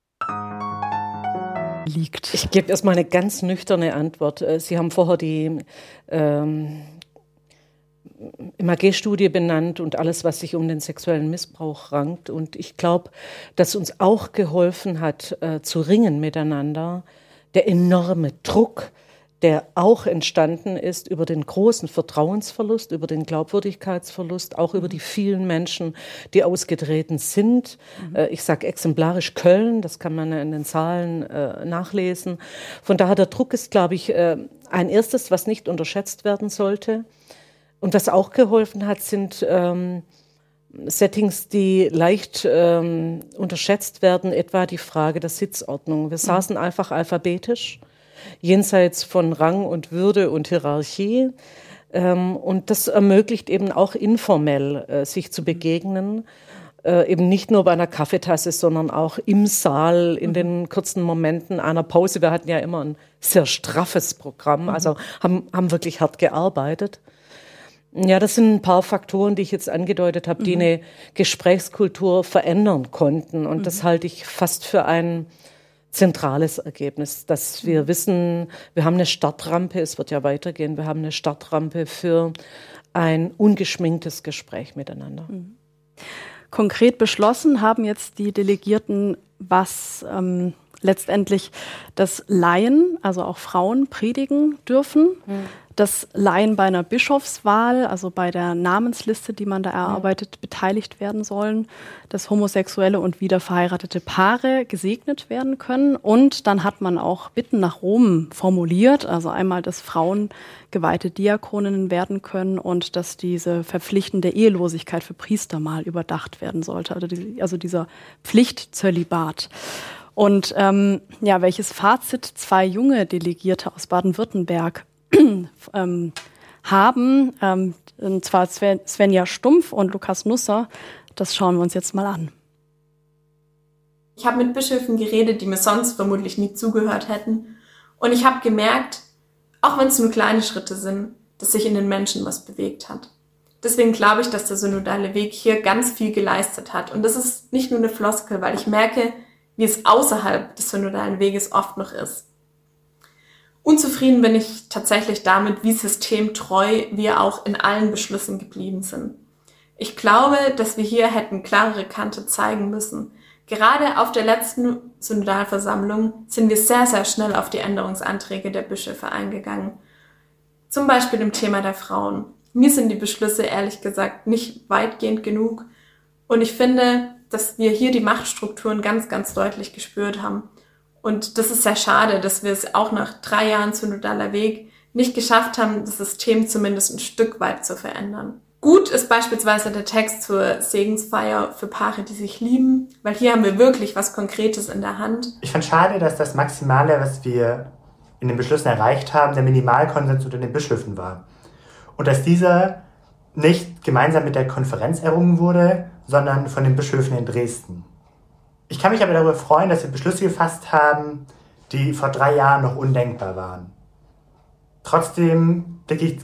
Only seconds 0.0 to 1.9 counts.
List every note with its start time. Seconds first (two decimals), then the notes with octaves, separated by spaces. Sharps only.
0.21 E6
0.29 G#2 D#6
0.51 G#2
0.60 C#6
0.71 G#2
0.82 G#5
0.92 G#2 A5
1.14 G#2
1.24 F#5
1.35 F#3
1.55 E2 E5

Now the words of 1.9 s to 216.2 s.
liegt. Ich gebe erstmal eine ganz nüchterne Antwort. Äh, Sie haben vorher die ähm, MAG-Studie benannt und alles, was sich um den sexuellen Missbrauch rankt. Und ich glaube, dass uns auch geholfen hat, äh, zu ringen miteinander, der enorme Druck, der auch entstanden ist über den großen Vertrauensverlust, über den Glaubwürdigkeitsverlust, auch über die vielen Menschen, die ausgetreten sind. Mhm. Äh, ich sage exemplarisch Köln, das kann man in den Zahlen äh, nachlesen. Von daher der Druck ist, glaube ich, äh, ein erstes, was nicht unterschätzt werden sollte. Und was auch geholfen hat, sind ähm, Settings, die leicht ähm, unterschätzt werden, etwa die Frage der Sitzordnung. Wir mhm. saßen einfach alphabetisch jenseits von Rang und Würde und Hierarchie. Ähm, und das ermöglicht eben auch informell äh, sich zu begegnen. Äh, eben nicht nur bei einer Kaffeetasse, sondern auch im Saal in den kurzen Momenten einer Pause. Wir hatten ja immer ein sehr straffes Programm, mhm. also haben, haben wirklich hart gearbeitet. Ja, das sind ein paar Faktoren, die ich jetzt angedeutet habe, die mhm. eine Gesprächskultur verändern konnten. Und das mhm. halte ich fast für ein zentrales Ergebnis, dass wir mhm. wissen, wir haben eine Startrampe, es wird ja weitergehen, wir haben eine Startrampe für ein ungeschminktes Gespräch miteinander. Mhm. Konkret beschlossen haben jetzt die Delegierten, was ähm, letztendlich das Laien, also auch Frauen, predigen dürfen. Dass Laien bei einer Bischofswahl, also bei der Namensliste, die man da erarbeitet, beteiligt werden sollen, dass homosexuelle und wiederverheiratete Paare gesegnet werden können. Und dann hat man auch Bitten nach Rom formuliert, also einmal, dass Frauen geweihte Diakoninnen werden können und dass diese verpflichtende Ehelosigkeit für Priester mal überdacht werden sollte, also, die, also dieser Pflichtzölibat. Und ähm, ja, welches Fazit zwei junge Delegierte aus Baden-Württemberg ähm, haben, ähm, und zwar Svenja Stumpf und Lukas Nusser. Das schauen wir uns jetzt mal an. Ich habe mit Bischöfen geredet, die mir sonst vermutlich nie zugehört hätten. Und ich habe gemerkt, auch wenn es nur kleine Schritte sind, dass sich in den Menschen was bewegt hat. Deswegen glaube ich, dass der synodale Weg hier ganz viel geleistet hat. Und das ist nicht nur eine Floskel, weil ich merke, wie es außerhalb des synodalen Weges oft noch ist. Unzufrieden bin ich tatsächlich damit, wie systemtreu wir auch in allen Beschlüssen geblieben sind. Ich glaube, dass wir hier hätten klarere Kante zeigen müssen. Gerade auf der letzten Synodalversammlung sind wir sehr, sehr schnell auf die Änderungsanträge der Bischöfe eingegangen. Zum Beispiel im Thema der Frauen. Mir sind die Beschlüsse ehrlich gesagt nicht weitgehend genug. Und ich finde, dass wir hier die Machtstrukturen ganz, ganz deutlich gespürt haben. Und das ist sehr schade, dass wir es auch nach drei Jahren synodaler Weg nicht geschafft haben, das System zumindest ein Stück weit zu verändern. Gut ist beispielsweise der Text zur Segensfeier für Paare, die sich lieben, weil hier haben wir wirklich was Konkretes in der Hand. Ich fand schade, dass das Maximale, was wir in den Beschlüssen erreicht haben, der Minimalkonsens unter den Bischöfen war. Und dass dieser nicht gemeinsam mit der Konferenz errungen wurde, sondern von den Bischöfen in Dresden. Ich kann mich aber darüber freuen, dass wir Beschlüsse gefasst haben, die vor drei Jahren noch undenkbar waren. Trotzdem blicke ich